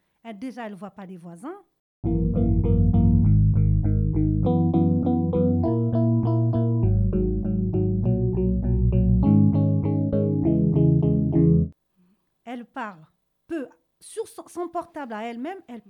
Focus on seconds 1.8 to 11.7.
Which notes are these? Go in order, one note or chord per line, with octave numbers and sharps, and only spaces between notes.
G#1 F#2 E3 A#3
G#1 F#2 E3 A#3
G#1 F#2 E3 A#3
G#1 F#2 E3 A#3
G#1 G#2 D#3
G#1 G#2 D#3
G#1 G#2 D#3
G#1 G#2 D#3
F#2 E3 B3
F#2 E3 B3
F#2 E3 B3
F#2 E3 B3
A#2 A#3 E4
A#2 A#3 E4
A#2 A#3 E4
A#2 A#3 E4
G#1 G#2 F#3
G#1 G#2 F#3
G#1 G#2 F#3
G#1 G#2 F#3
B1 A#2 F#3
B1 A#2 F#3
B1 A#2 F#3
B1 A#2 F#3
G#2 D#3 G#3 C#4
G#2 D#3 G#3 C#4
G#2 D#3 G#3 C#4
G#2 D#3 G#3 C#4
E2 C#3 E3 G#3
E2 C#3 E3 G#3
E2 C#3 E3 G#3
E2 C#3 E3 G#3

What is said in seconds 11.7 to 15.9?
Mm. Elle parle peu. Sur son, son portable à elle-même, elle Mm.